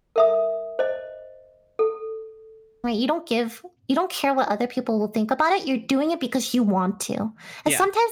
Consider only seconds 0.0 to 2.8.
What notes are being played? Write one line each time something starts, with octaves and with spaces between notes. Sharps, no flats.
A#4 E5 D#6
C5 D#5
A4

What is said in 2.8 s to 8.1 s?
right, you don't give, you don't care what other people will think about it. You're doing it because you want to, and Yeah. sometimes